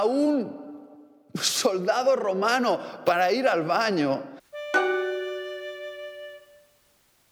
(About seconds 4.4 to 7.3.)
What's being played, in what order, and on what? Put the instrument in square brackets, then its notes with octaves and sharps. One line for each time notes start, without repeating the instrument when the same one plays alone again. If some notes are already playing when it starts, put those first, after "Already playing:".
[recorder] D5
[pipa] F#4 G4 F#5